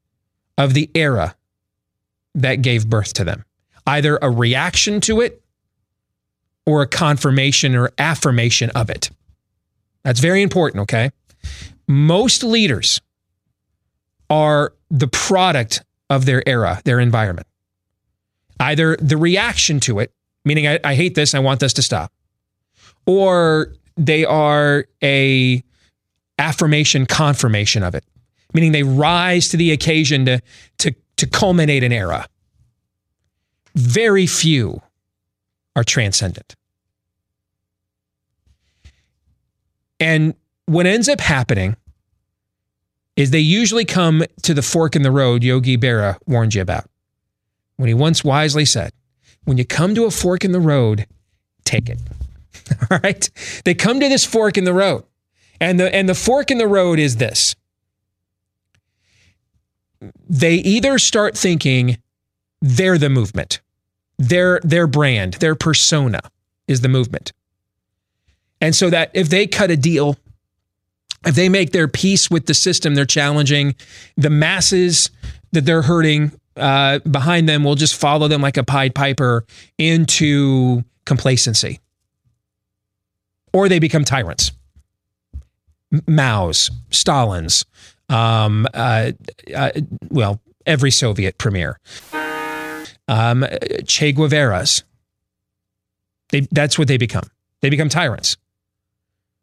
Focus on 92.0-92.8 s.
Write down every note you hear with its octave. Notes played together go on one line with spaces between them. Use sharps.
F#2 D#3 D#4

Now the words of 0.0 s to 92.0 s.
of the era that gave birth to them, either a reaction to it or a confirmation or affirmation of it. That's very important, okay? Most leaders are the product of their era, their environment. Either the reaction to it, meaning I, I hate this, I want this to stop, or they are a affirmation confirmation of it, meaning they rise to the occasion to, to, to culminate an era. Very few are transcendent. And what ends up happening is they usually come to the fork in the road Yogi Berra warned you about. When he once wisely said, when you come to a fork in the road, take it. All right? They come to this fork in the road. And the and the fork in the road is this. They either start thinking they're the movement. Their their brand, their persona is the movement. And so that if they cut a deal, if they make their peace with the system they're challenging, the masses that they're hurting uh, behind them will just follow them like a Pied Piper into complacency. Or they become tyrants. Mao's, Stalin's, um, uh, uh, well, every Soviet premier,